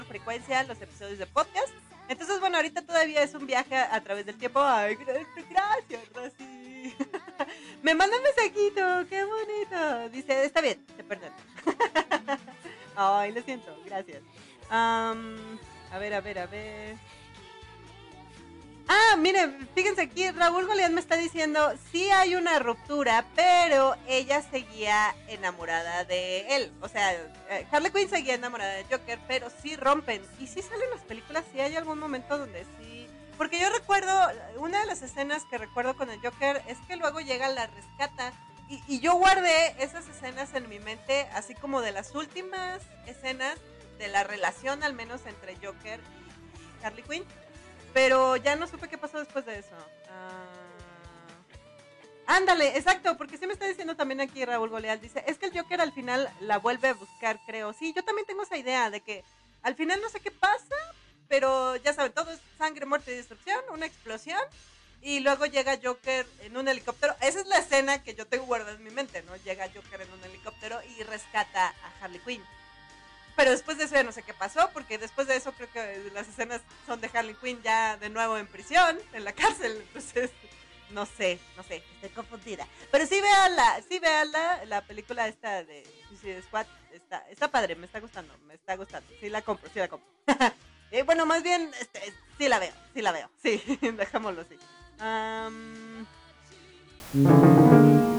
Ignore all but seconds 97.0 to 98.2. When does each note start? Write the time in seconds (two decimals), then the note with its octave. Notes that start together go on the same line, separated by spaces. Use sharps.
97.14 C#3
97.25 F3
97.29 D3 E3
97.43 D#3 F3
97.57 D#3 F3
97.65 B3
97.72 D3 G#3 A#3